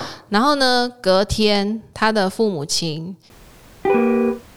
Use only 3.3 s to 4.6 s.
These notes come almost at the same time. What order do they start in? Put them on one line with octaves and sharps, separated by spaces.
G4 B4 A#3